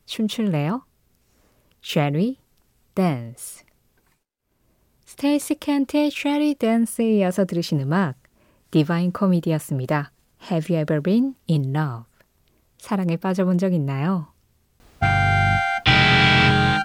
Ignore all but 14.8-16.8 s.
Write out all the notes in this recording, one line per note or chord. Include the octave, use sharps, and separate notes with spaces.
G1 G2 B2 F5 G5
F1 B2 D#3 G#3 E4 G5 F6